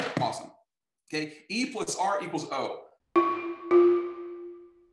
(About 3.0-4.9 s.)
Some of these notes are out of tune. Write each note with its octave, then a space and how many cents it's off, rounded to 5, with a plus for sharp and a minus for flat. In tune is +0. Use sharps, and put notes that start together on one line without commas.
F4 -45
F4 +0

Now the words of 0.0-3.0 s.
awesome. Okay, E plus R equals O.